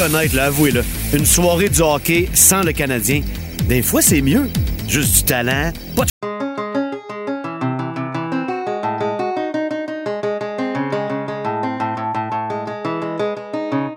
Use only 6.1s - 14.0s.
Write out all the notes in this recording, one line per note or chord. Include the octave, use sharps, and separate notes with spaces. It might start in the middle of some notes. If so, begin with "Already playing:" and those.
G#3
C#4
G#3
C#4
G#4
G#3
C#4
E3
C3
E3
C3
E3
C4
F#4
G#3
A2
G#3
F#4
D#4
D#4
D#4
D#4
G#3
G#3
G#3
C4
C#3
G#3
C#3
G#3
A2
C4
A2
A2
A2
A2
G#3
G#3
E3
G#3
G#3
G#3
D#4
C#3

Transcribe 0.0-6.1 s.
honnête, là, avouez-le. Une soirée du hockey sans le Canadien, des fois, c'est mieux. Juste du talent, pas de